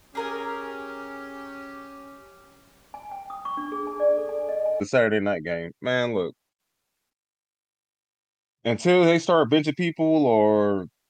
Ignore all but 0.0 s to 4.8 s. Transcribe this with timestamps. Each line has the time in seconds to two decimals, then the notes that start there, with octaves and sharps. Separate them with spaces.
0.15 C#4 G4 G#4 A#4 G#5
2.94 G#5
3.11 G5
3.30 D#6
3.45 C#6
3.57 D4
3.72 G#4
3.87 G#5
4.00 D5
4.17 A4
4.29 G#5
4.49 D#5
4.66 G#5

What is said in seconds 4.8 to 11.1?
is a Saturday night game. Man, look. Until they start benching people or